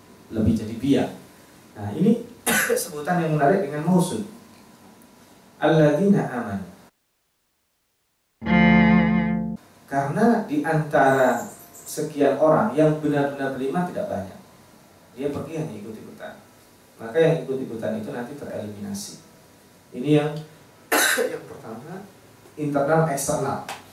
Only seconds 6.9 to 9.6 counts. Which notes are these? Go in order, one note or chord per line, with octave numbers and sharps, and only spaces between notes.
D2 F3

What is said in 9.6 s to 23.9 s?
Karena di antara sekian orang yang benar-benar beriman tidak banyak. Dia pergi hanya ikut-ikutan. Maka yang ikut-ikutan itu nanti tereliminasi ini yang yang pertama internal eksternal.